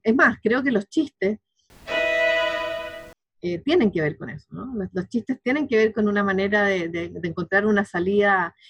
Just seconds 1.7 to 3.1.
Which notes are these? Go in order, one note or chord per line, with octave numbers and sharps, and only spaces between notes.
E4 B4 D#5 E5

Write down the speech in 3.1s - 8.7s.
eh, tienen que ver con eso, ¿no? Los, chistes tienen que ver con una manera de, encontrar una salida.